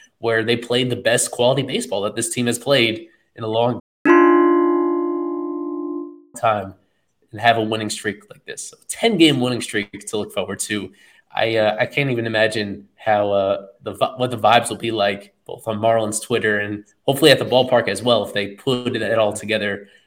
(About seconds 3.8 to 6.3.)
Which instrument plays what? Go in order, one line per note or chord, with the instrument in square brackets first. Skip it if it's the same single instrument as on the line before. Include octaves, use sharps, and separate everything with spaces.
[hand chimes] D4 D#4 F4 C6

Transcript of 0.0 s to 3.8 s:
where they played the best quality baseball that this team has played in a long